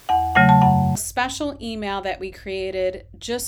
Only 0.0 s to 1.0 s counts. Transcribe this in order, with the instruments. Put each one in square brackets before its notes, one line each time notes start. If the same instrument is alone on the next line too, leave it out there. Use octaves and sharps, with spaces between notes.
[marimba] E2 F#5
C#3 F#3 A3 F#5
A5
F#2 F#5